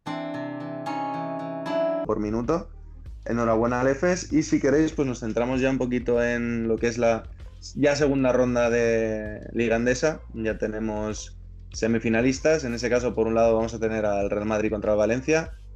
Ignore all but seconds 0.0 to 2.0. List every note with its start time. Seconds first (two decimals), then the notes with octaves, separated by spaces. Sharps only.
0.06 E3 C4 D4
0.34 C3
0.60 E3
0.86 C3 C#4 D#4
1.14 E3
1.39 E3
1.66 F#3 D4 E4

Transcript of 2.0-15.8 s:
por minuto. Enhorabuena al EFES y si queréis pues nos centramos ya un poquito en lo que es la ya segunda ronda de Liga Andesa, ya tenemos semifinalistas. En ese caso, por un lado vamos a tener al Real Madrid contra el Valencia,